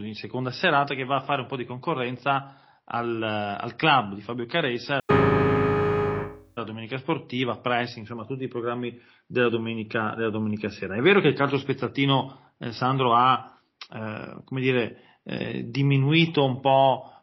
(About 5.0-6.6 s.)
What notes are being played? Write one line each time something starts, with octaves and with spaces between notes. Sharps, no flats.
G#1 F#2 C3 G#4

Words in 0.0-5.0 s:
in seconda serata, che va a fare un po' di concorrenza al, al club di Fabio Caressa,